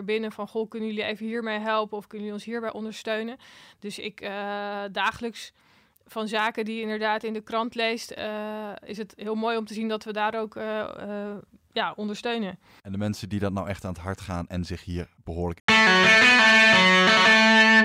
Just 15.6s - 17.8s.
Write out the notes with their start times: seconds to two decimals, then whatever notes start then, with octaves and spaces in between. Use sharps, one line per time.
15.69 A3
15.87 F#3
16.04 A3
16.21 B3
16.39 A3
16.73 F#3
17.07 A3
17.17 F#3
17.25 A3